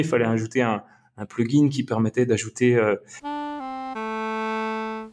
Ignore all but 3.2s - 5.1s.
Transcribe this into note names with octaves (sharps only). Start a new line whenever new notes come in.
D4
C4
A3